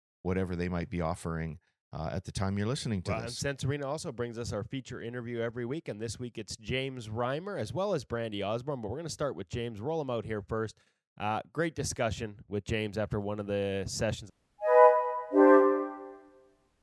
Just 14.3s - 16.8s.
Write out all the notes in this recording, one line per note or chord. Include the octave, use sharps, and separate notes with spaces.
B4 D#5 G#5
D4 G4 C5 E5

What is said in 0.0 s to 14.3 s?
whatever they might be offering uh, at the time you're listening to Well, and this. Sense Arena also brings us our feature interview every week, and this week it's James Reimer as well as Brandy Osborne. But we're going to start with James. Roll him out here first. Uh, great discussion with James after one of the sessions.